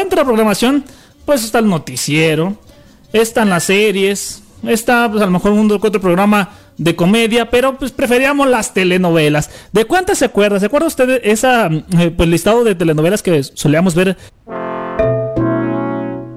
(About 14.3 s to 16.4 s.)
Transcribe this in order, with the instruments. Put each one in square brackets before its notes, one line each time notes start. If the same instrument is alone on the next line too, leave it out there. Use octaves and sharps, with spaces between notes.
[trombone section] C3 F3 A3
[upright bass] B2 C4 [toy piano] A4 E5
[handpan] B2 E4 C5 [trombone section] F#3 C#4 [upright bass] A3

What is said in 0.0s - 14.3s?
a entrar a programación, pues está el noticiero, están las series, está pues a lo mejor un otro programa de comedia, pero pues preferíamos las telenovelas. ¿De cuántas se acuerda? ¿Se acuerda usted de esa eh, pues, listado de telenovelas que solíamos ver